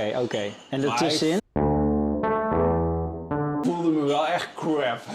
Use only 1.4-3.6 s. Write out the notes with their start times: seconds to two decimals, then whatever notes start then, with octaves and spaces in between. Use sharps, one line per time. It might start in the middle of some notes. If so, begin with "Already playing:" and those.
1.56 D2
2.23 A3
2.52 E2
3.31 D3